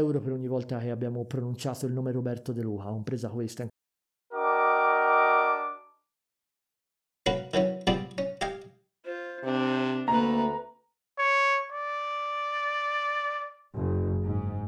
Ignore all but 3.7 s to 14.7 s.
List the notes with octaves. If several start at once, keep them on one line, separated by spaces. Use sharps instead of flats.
D4 F#4 A#4 D#5 G5 D6
A#3 C#4 F#4 A#4 B4
D#3 E3 F#3 C#4
F3 G3 B3 C4 G#4 D5
C#4
G4 D#5 F5 G#5
F4 C5
C3 C4 D4
D2 A3 A#3 B4 A#5
C#5
D5
F#1
G#2